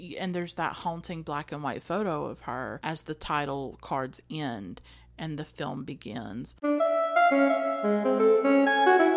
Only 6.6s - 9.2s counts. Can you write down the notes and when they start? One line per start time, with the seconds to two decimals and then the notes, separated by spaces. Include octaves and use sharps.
6.64 D4
6.80 E5
7.16 F5
7.31 C#4
7.50 E5
7.83 G#3
8.05 C4
8.19 A4
8.44 C#4
8.67 G#5
8.87 F#4
8.99 E4